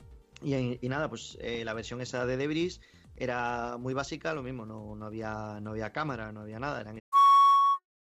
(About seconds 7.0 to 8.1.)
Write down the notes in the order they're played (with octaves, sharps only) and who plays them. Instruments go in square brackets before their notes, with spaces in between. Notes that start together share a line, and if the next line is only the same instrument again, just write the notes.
[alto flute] C#6